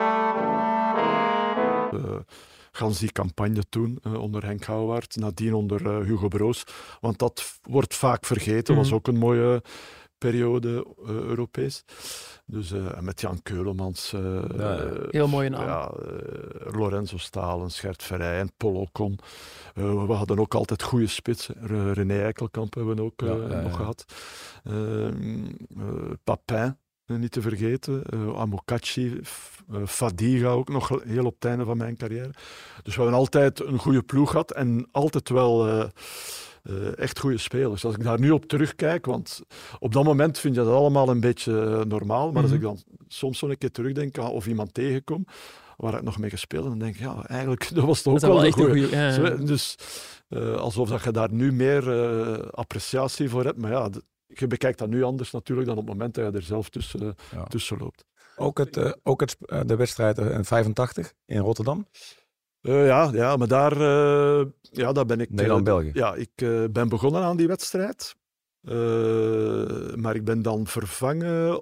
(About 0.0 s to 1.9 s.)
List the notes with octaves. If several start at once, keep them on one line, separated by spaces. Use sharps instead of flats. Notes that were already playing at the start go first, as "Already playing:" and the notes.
Already playing: G3 A3
F#2 C#3 E3 G3 A3
E2 C3 E3 G#3 A#3
E2 C3 D#3 A3 B3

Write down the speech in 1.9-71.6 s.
eh gans die campagne toen onder Henk Houwaard, nadien onder Hugo Broos. Want dat wordt vaak vergeten, was Mhm. ook een mooie periode eh, Europees. Dus eh, met Jan Keulemans, eh, Ja, ja. Heel mooie naam. ja, Lorenzo Stalens, Gert Verrij en Paul Ocon. We hadden ook altijd goede spitsen. Re- René Eikelkamp hebben we ook Ja, ja, ja. nog gehad. Ehm, eh, Papin, niet te vergeten. eh Amokachi, eh, Fadiga ook nog heel op het einde van mijn carrière. Dus we hebben altijd een goede ploeg gehad en altijd wel... eh, echt goede spelers. Als ik daar nu op terugkijk, want op dat moment vind je dat allemaal een beetje eh, normaal, maar als Mhm. ik dan soms zo'n keer terugdenk aan of iemand tegenkom waar ik nog mee gespeeld heb, dan denk ik, ja, eigenlijk, dat was toch Dat ook wel wel een een goede. Ja, ja. Zo, Dus eh, alsof dat je daar nu meer eh, appreciatie voor hebt, maar ja, je bekijkt dat nu anders natuurlijk dan op het moment dat je er zelf tussen, Ja. tussen loopt. Ook, het, ook het, de wedstrijd in 85 in Rotterdam. Eh, ja, ja, maar daar, eh, ja, daar ben ik... eh, Nederland-België. Ja, ik eh, ben begonnen aan die wedstrijd. Eh, maar ik ben dan vervangen